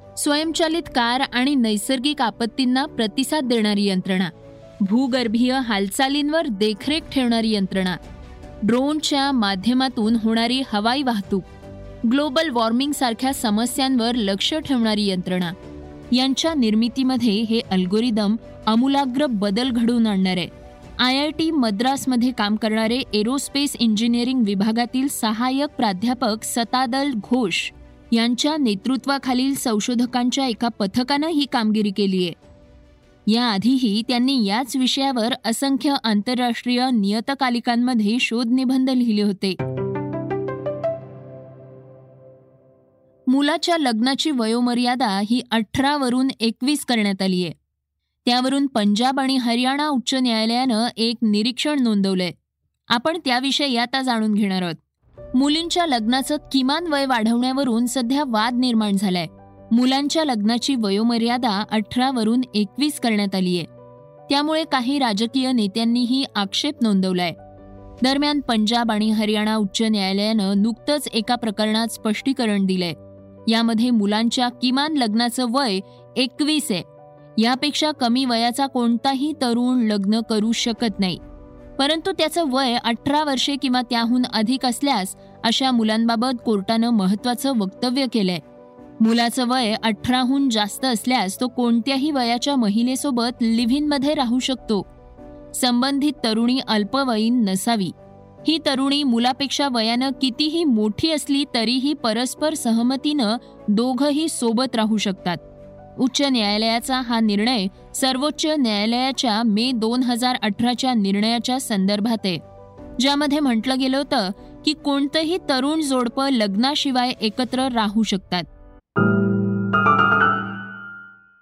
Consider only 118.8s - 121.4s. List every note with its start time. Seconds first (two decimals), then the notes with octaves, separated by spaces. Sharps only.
118.96 A2 E3 G3 D#6 F6
119.73 D#6 F6
119.86 D6 E6
119.99 D#6 F6
120.11 D#6 F6
120.21 E6 F#6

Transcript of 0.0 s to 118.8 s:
स्वयंचलित कार आणि नैसर्गिक आपत्तींना प्रतिसाद देणारी यंत्रणा भूगर्भीय हालचालींवर देखरेख ठेवणारी यंत्रणा ड्रोनच्या माध्यमातून होणारी हवाई वाहतूक ग्लोबल वॉर्मिंग सारख्या समस्यांवर लक्ष ठेवणारी यंत्रणा. यांच्या निर्मितीमध्ये हे अल्गोरिदम अमूलाग्र बदल घडवून आणणार. आहे आय आय टी मद्रासमध्ये काम करणारे एरोस्पेस इंजिनिअरिंग विभागातील सहाय्यक प्राध्यापक सतादल घोष यांच्या नेतृत्वाखालील संशोधकांच्या एका पथकानं ही कामगिरी केली आहे. याआधीही त्यांनी याच विषयावर असंख्य आंतरराष्ट्रीय नियतकालिकांमध्ये शोधनिबंध लिहिले होते. मुलाच्या लग्नाची वयोमर्यादा ही अठरावरून एकवीस करण्यात आली आहे. त्यावरून पंजाब आणि हरियाणा उच्च न्यायालयानं एक निरीक्षण नोंदवलंय. आपण त्याविषयी आता जाणून घेणार आहोत. मुलींच्या लग्नाचं किमान वय वाढवण्यावरून सध्या वाद निर्माण झालाय. मुलांच्या लग्नाची वयोमर्यादा अठरावरून एकवीस करण्यात आली आहे. त्यामुळे काही राजकीय नेत्यांनीही आक्षेप नोंदवलाय. दरम्यान पंजाब आणि हरियाणा उच्च न्यायालयानं नुकतंच एका प्रकरणात स्पष्टीकरण दिलंय. यामध्ये मुलांच्या किमान लग्नाचं वय एकवीस आहे. यापेक्षा कमी वयाचा कोणताही तरुण लग्न करू शकत नाही. परंतु त्याचं वय अठरा वर्षे किंवा त्याहून अधिक असल्यास अशा मुलांबाबत कोर्टानं महत्वाचं वक्तव्य केलंय. मुलाचं वय अठराहून जास्त असल्यास तो कोणत्याही वयाच्या महिलेसोबत लिव्हिनमध्ये राहू शकतो. संबंधित तरुणी अल्पवयीन नसावी. ही तरुणी मुलापेक्षा वयानं कितीही मोठी असली तरीही परस्पर सहमतीनं दोघंही सोबत राहू शकतात. उच्च न्यायालयाचा हा निर्णय सर्वोच्च न्यायालयाच्या मे दोन हजार अठराच्या निर्णयाच्या संदर्भात आहे. ज्यामध्ये म्हटलं गेलं होतं की कोणतंही तरुण जोडपं लग्नाशिवाय एकत्र राहू शकतात.